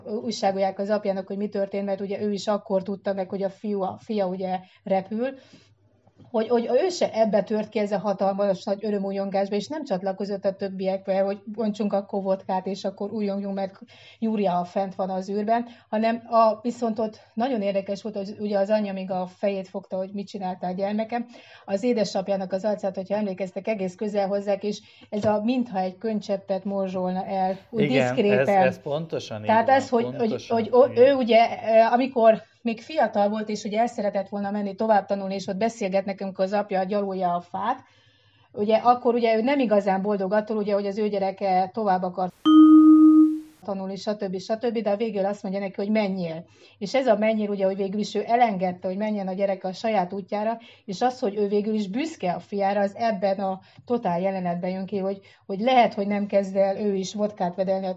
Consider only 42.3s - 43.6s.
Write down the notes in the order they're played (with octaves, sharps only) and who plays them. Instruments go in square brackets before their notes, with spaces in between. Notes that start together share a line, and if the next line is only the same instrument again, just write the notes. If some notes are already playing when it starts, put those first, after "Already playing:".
[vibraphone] D#4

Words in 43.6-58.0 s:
tanulni, stb. stb., de a végül azt mondja neki, hogy menjél. És ez a menjél, ugye, hogy végül is ő elengedte, hogy menjen a gyereke a saját útjára, és az, hogy ő végül is büszke a fiára, az ebben a totál jelenetben jön ki, hogy, hogy lehet, hogy nem kezd el ő is vodkát vedelni a